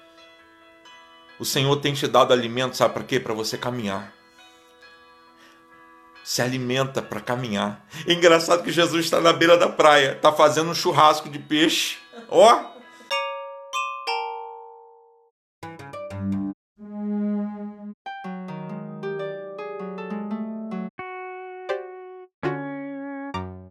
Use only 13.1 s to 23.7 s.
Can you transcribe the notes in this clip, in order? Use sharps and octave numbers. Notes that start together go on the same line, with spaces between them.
C#5 A#5 D6 C#7 D#7 F7
C6 D6 D#7 E7
A#4 G5 A5 A#5
E3
C#3
D5
G2
D2
G#3
G5
F#3
D#3
G#3
G4
D5
G#4
F#3
A4
G#3
A3
F#3
F#4
G4 C5 D5
D3 C#4 F4 F#4
F#2 A#5 D6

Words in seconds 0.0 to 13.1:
O Senhor tem te dado alimento, sabe para quê? Para você caminhar. Se alimenta para caminhar. É engraçado que Jesus está na beira da praia, está fazendo um churrasco de peixe. Ó,